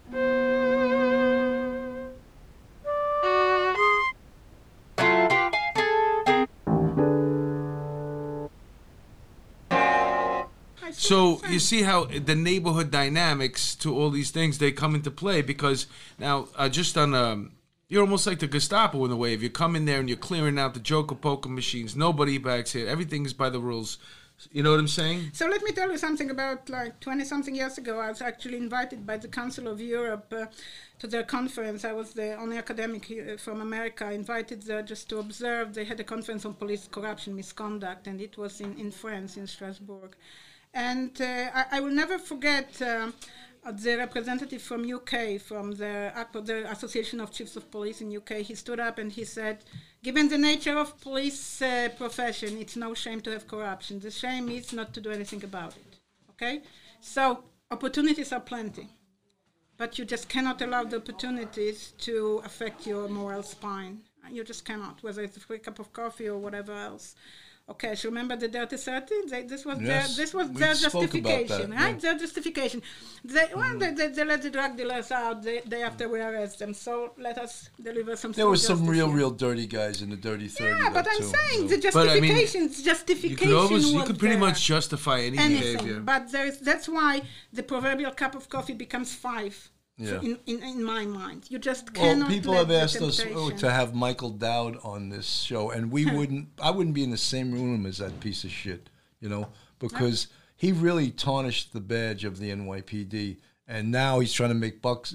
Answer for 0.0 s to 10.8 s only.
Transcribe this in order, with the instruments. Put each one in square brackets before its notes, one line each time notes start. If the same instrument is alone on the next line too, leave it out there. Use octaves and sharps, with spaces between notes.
[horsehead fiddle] B3 C5
[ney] D5
[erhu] F#4
[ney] G#4 [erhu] C6
[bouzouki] F#3 A3 E4 F4
F4 G4 B4
F5 G#5
G#4 A4
C4 G#4 A#4
[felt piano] A1 D#2
D3 D4 G#4 B4
[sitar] F#2 A#2 C4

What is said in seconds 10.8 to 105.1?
So you see how the neighborhood dynamics to all these things they come into play because now uh, just on um, you're almost like the Gestapo in a way. If you come in there and you're clearing out the Joker poker machines, nobody backs here. Everything is by the rules. You know what I'm saying? So let me tell you something about like 20 something years ago. I was actually invited by the Council of Europe uh, to their conference. I was the only academic uh, from America invited there just to observe. They had a conference on police corruption, misconduct, and it was in, in France, in Strasbourg. And uh, I, I will never forget uh, the representative from UK, from the, the Association of Chiefs of Police in UK. He stood up and he said, given the nature of police uh, profession, it's no shame to have corruption. The shame is not to do anything about it. Okay? So opportunities are plenty. But you just cannot allow the opportunities to affect your moral spine. You just cannot, whether it's a free cup of coffee or whatever else. Okay, so remember the dirty thirty? They, this was Yes, their this was their justification, that, right? yeah. Their justification. They hmm. well, they, they, they let the drug dealers out the day after we arrest them. So let us deliver some. There were some real, here. real dirty guys in the dirty thirty. Yeah, but I'm too, saying know. the But, I mean, justification, justification You could always, you could pretty much justify any anything. behavior. But there is that's why the proverbial cup of coffee becomes five. Yeah. In, in, in my mind, you just Well, cannot. people let have the asked us oh, to have Michael Dowd on this show, and we wouldn't. I wouldn't be in the same room as that piece of shit, you know, because he really tarnished the badge of the NYPD, and now he's trying to make bucks